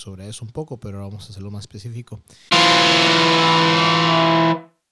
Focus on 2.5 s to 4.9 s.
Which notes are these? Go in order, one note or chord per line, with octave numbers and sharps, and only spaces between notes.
E3 F4